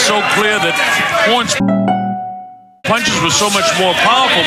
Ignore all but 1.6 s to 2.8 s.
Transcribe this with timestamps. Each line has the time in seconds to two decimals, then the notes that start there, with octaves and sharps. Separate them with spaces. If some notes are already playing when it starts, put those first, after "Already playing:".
Already playing: A#2 G3 C#4
1.68 E5
1.88 F#5